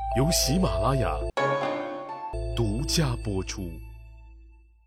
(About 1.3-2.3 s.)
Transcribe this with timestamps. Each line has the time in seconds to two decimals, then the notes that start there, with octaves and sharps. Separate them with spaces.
1.37 A2 C#3 G#3 B3 D4 C#5
1.61 C4 D4 D#4 F4
2.09 A5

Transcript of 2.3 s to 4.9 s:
独家播出。